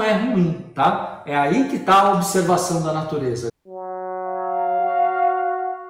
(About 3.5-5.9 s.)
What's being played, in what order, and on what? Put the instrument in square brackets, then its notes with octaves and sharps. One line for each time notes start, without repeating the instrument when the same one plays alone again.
[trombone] F#3
[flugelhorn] F5
[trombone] F#4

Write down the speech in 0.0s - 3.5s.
é ruim, tá? É aí que está a observação da natureza.